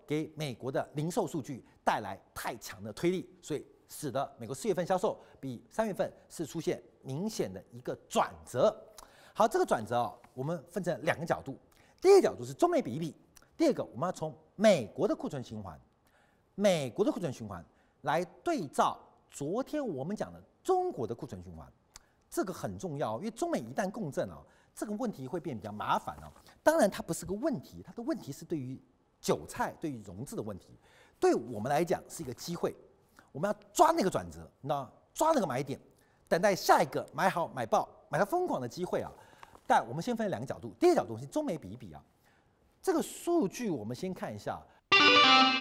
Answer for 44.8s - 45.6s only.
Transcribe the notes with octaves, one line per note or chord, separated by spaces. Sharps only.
G4
D4
B4
D5
C4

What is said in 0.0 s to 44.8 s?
给美国的零售数据带来太强的推力，所以使得美国四月份销售比三月份是出现明显的一个转折。好，这个转折哦，我们分成两个角度。第一个角度是中美比一比，第二个我们要从美国的库存循环，美国的库存循环来对照昨天我们讲的中国的库存循环，这个很重要，因为中美一旦共振哦，这个问题会变比较麻烦哦。当然，它不是个问题，它的问题是对于。韭菜对于融资的问题，对我们来讲是一个机会，我们要抓那个转折，那抓那个买点，等待下一个买好买爆买到疯狂的机会啊！但我们先分两个角度，第一个角度是中美比一比啊，这个数据我们先看一下，